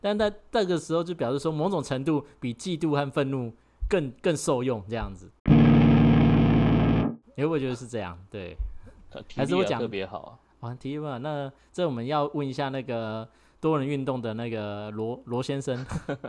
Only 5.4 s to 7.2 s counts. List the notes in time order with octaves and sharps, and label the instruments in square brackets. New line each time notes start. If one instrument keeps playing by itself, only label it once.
[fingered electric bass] A1 D3 A#3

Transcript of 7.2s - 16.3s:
你会不会觉得是这样？对，还是我讲特别好啊？啊，提问，那这我们要问一下那个多人运动的那个罗罗先生。